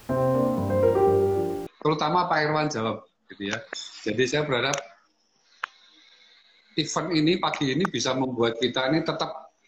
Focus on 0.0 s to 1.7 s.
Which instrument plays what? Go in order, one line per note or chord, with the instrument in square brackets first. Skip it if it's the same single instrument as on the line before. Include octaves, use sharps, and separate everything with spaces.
[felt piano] C3 [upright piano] C4
[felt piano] A#3 D4
G2
[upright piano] C5
[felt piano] F3 D4 [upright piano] A#4
[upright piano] G4
[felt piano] G2
F3 D4